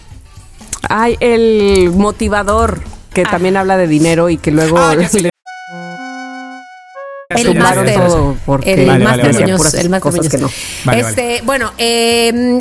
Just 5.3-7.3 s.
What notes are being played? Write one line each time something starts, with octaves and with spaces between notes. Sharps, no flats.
F#5
F3
C4
C#5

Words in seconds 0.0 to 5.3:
Ay, el motivador que también habla de dinero y que luego Ah, ya le